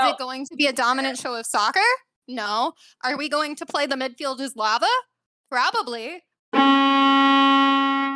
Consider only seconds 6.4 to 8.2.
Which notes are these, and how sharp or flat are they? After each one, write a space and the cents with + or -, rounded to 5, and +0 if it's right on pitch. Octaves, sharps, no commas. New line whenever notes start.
C#4 -20